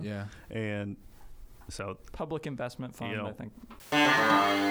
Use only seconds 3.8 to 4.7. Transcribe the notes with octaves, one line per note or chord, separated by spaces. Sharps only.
D3
C3
A2
G2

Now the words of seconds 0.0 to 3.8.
yeah. and so Public investment fund, know, I think.